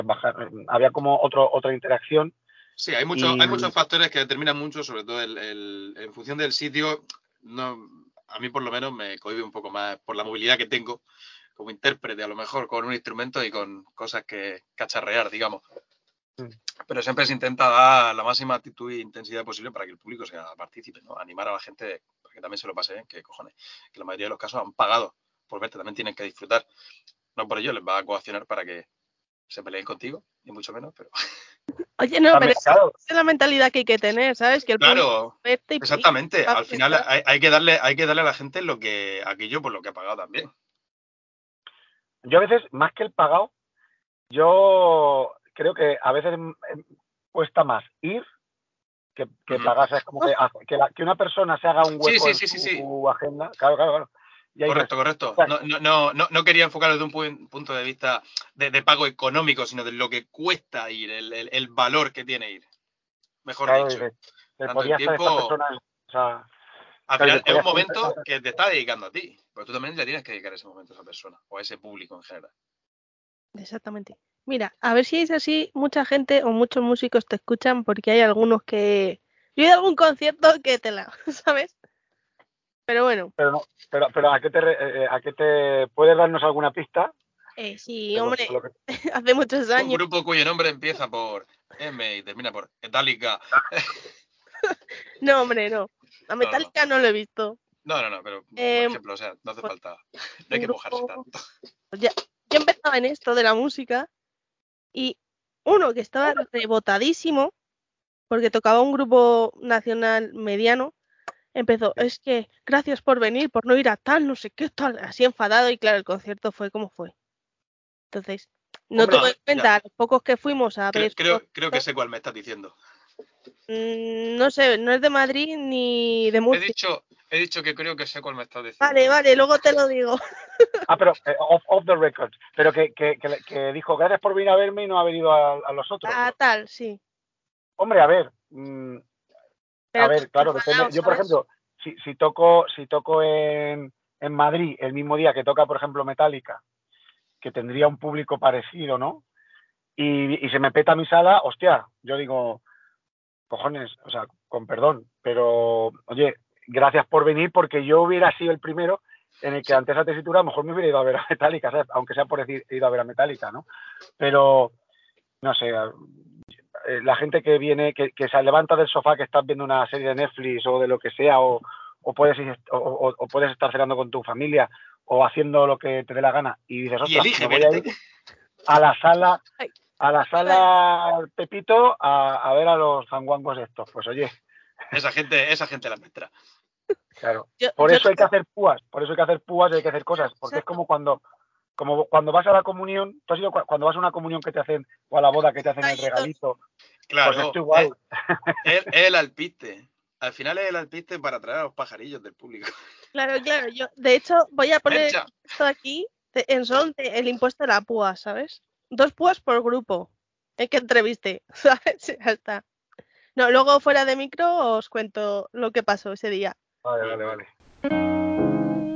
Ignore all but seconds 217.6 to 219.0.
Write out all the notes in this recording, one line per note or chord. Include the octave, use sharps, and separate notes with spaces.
C#4
F#2 D#4
C#3 E3 G#3 C4